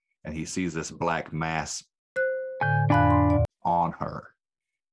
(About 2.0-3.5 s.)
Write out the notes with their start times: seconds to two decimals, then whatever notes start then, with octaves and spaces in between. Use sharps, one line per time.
2.16 C5 F#6
2.61 A2 D3 G#5 G6
2.90 F2 D4 F5 G#5 B5 F#6
3.10 C6
3.30 D2 A#2 D5